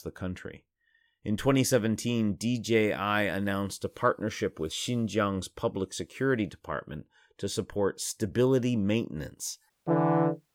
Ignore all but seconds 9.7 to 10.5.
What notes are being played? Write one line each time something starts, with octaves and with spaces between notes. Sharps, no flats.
D3 E3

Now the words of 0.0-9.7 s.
the country. In 2017, DJI announced a partnership with Xinjiang's Public Security Department to support stability maintenance